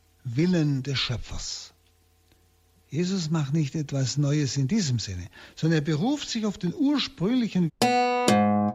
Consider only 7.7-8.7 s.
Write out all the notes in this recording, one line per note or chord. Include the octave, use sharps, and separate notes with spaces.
B3
G#2